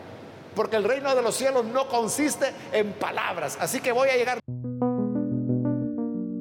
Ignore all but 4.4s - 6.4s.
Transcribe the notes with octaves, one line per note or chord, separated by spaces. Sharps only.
B2
B3
B3
G#3
D4
B2
B2
D4
A#3
A#3
F#3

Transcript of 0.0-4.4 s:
porque el reino de los cielos no consiste en palabras, así que voy a llegar